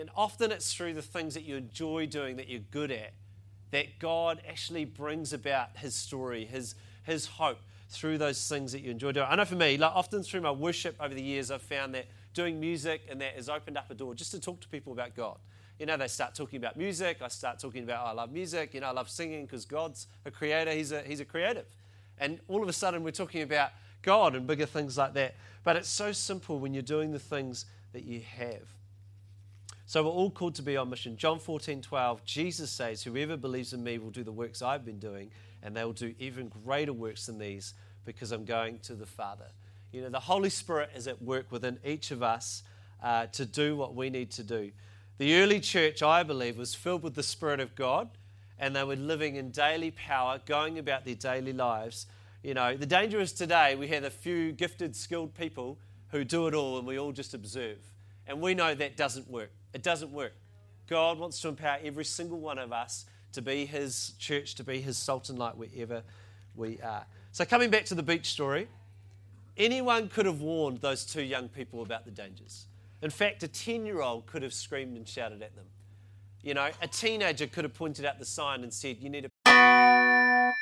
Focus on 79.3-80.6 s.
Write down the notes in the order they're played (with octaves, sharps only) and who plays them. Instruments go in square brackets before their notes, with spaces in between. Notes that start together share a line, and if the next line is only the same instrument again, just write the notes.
[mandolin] B3 D4 F#4 [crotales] A6 D7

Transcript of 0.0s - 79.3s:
And often it's through the things that you enjoy doing that you're good at that God actually brings about His story, His, His hope through those things that you enjoy doing. I know for me, like often through my worship over the years, I've found that doing music, and that has opened up a door just to talk to people about God. You know, they start talking about music. I start talking about, oh, I love music. You know, I love singing because God's a creator. He's a, he's a creative. And all of a sudden, we're talking about God and bigger things like that. But it's so simple when you're doing the things that you have. So we're all called to be on mission. John 14, 12, Jesus says, Whoever believes in me will do the works I've been doing, and they will do even greater works than these because I'm going to the Father. You know, the Holy Spirit is at work within each of us uh, to do what we need to do. The early church, I believe, was filled with the Spirit of God and they were living in daily power, going about their daily lives. You know, the danger is today we have a few gifted, skilled people who do it all and we all just observe. And we know that doesn't work. It doesn't work. God wants to empower every single one of us to be His church, to be His salt and light wherever we are. So, coming back to the beach story, Anyone could have warned those two young people about the dangers. In fact, a 10 year old could have screamed and shouted at them. You know, a teenager could have pointed out the sign and said, You need to